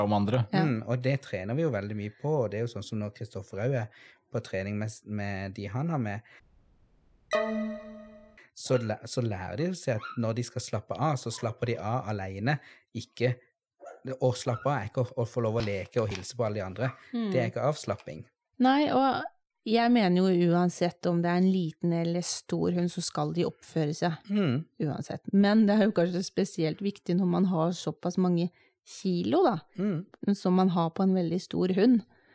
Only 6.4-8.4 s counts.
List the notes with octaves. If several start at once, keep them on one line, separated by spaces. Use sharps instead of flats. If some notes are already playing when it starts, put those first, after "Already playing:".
A3 D#5 B6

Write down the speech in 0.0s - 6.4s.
om andre. Ja. Mm, og det trener vi jo veldig mye på, og det er jo sånn som når Kristoffer òg er på trening med, med de han har med,